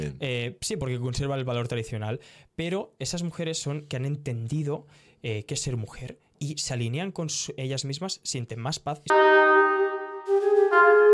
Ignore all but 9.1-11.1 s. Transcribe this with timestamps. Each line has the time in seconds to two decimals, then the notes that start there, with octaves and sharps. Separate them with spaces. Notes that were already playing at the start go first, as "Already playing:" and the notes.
Already playing: D#4 G4
10.27 G4
10.41 G#4
10.56 G4
10.71 F4 G#4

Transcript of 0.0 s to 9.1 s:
Eh, sí, porque conserva el valor tradicional. Pero esas mujeres son que han entendido eh, qué es ser mujer y se alinean con ellas mismas, sienten más paz y